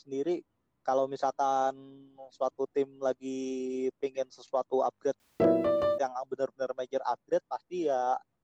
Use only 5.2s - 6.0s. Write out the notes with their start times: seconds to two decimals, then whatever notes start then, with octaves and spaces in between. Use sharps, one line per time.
5.40 A#2 F#3 B3 E4 E5
5.64 D5
5.82 D5